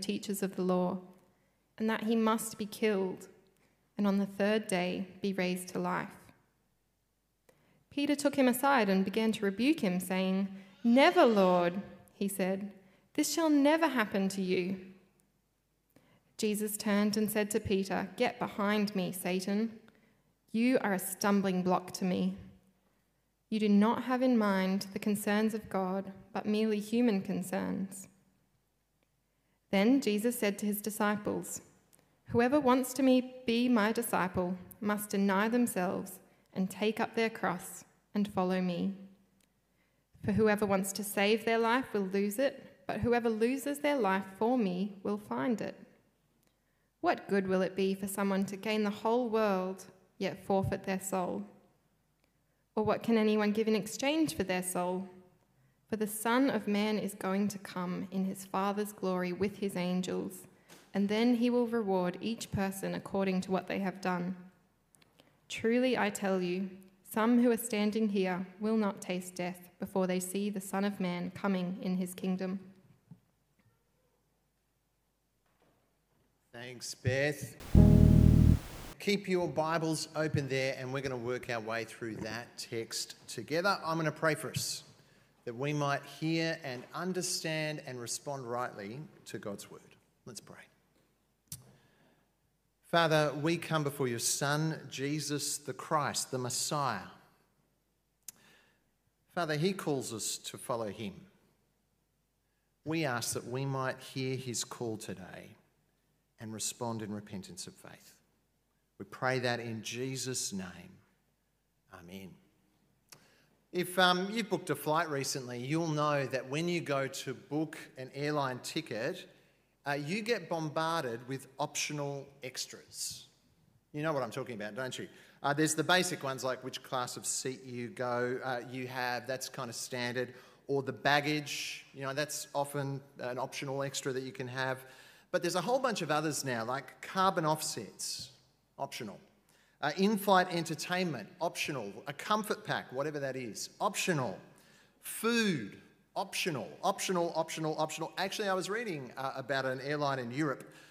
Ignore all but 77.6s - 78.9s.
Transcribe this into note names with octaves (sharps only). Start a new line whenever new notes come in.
D#1 E2 G#3